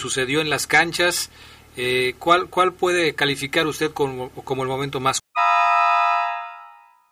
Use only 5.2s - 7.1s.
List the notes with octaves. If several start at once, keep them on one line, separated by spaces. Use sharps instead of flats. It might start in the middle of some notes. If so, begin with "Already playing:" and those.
F5 G#5 A#5 B5 D#6 E6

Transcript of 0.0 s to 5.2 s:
sucedió en las canchas, eh, ¿cuál, ¿cuál puede calificar usted como, como el momento más